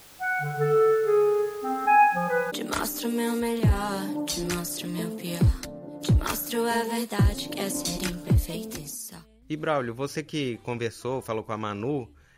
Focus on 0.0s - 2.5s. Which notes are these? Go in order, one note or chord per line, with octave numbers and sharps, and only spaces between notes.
F#5
D3
A4
G#4
C4
G#5
F3
B4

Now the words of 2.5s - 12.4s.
te mostro meu melhor, te mostro meu pior. Te mostro a verdade que é ser imperfeito e só. E Braulio, você que conversou, falou com a Manu,